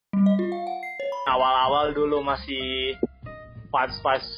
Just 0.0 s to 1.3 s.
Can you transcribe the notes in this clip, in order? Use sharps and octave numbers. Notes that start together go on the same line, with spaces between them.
G3
D#5
F4
F5
F#5
C7
C#5
B5